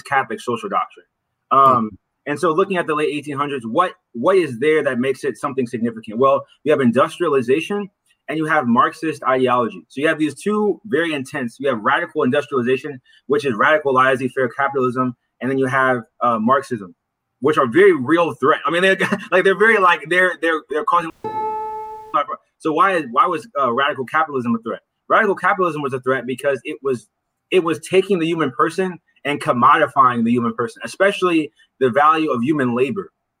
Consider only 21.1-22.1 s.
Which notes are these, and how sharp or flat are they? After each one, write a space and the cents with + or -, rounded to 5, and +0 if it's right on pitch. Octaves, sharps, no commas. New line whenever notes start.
A4 -25